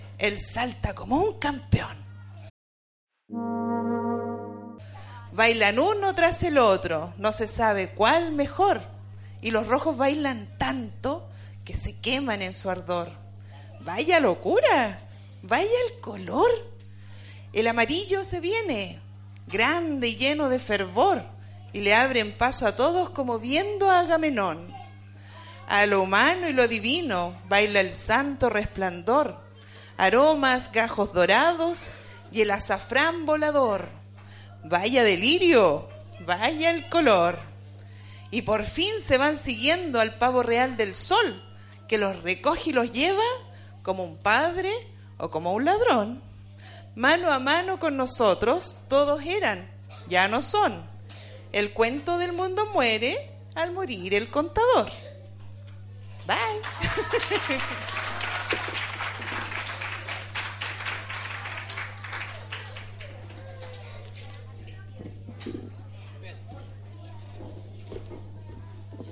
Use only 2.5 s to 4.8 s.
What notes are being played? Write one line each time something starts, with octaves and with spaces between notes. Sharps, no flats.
G#2 A#3